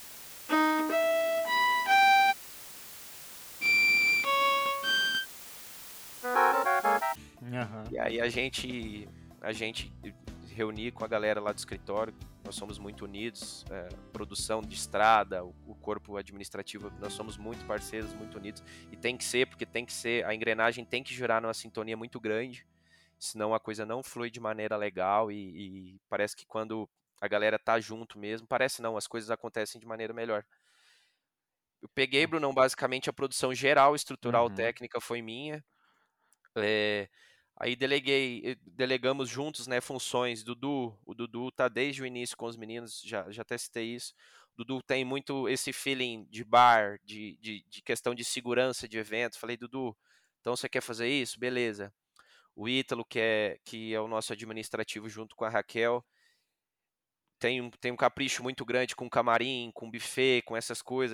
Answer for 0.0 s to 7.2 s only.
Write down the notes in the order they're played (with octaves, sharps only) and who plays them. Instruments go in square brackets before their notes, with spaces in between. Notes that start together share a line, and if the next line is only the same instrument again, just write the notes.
[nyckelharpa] D#4
E5
B5
G5
[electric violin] D7
C#5
G6
[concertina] B3 B4
C4 F#4 A4 A#4 G5 G#5
C4 C#4 A4 A#4 A5
F#4 C#5 F5 G5
G#3 A#3 A4 C#5 F5 G#5
E5 G5 A#5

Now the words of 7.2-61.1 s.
Uhum. E aí a gente a gente reunir com a galera lá do escritório, nós somos muito unidos, é, produção de estrada, o, o, corpo administrativo, nós somos muito parceiros, muito unidos, e tem que ser, porque tem que ser, a engrenagem tem que girar numa sintonia muito grande, senão a coisa não flui de maneira legal e, e parece que quando a galera tá junto mesmo, parece não, as coisas acontecem de maneira melhor. Eu peguei, Brunão, basicamente a produção geral, estrutural, uhum. técnica foi minha. É, aí deleguei, eh, delegamos juntos, né, funções. Dudu, o Dudu tá desde o início com os meninos, já, já testei isso. O Dudu tem muito esse feeling de bar, de, de, de questão de segurança de evento. Falei, Dudu, então você quer fazer isso? Beleza. O Ítalo, que é, que é o nosso administrativo junto com a Raquel, tem, tem um capricho muito grande com camarim, com buffet, com essas coisas.